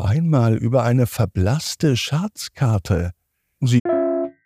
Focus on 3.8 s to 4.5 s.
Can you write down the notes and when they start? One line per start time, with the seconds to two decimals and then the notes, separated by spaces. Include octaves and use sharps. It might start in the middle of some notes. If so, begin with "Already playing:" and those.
3.85 F4
3.89 E5
3.93 C#4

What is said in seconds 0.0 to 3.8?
einmal über eine verblasste Schatzkarte. Sie